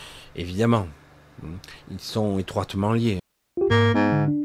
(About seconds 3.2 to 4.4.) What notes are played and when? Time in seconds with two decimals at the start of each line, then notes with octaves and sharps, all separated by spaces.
3.57 F4 G4
3.71 G#2 A#3
3.94 G#2 B3
4.12 D3
4.28 D4